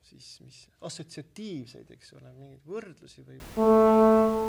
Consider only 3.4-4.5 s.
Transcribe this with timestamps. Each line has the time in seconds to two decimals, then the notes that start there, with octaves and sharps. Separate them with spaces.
3.58 A3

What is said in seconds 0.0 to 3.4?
siis mis assotsiatiivseid, eks ole, mingeid võrdlusi või,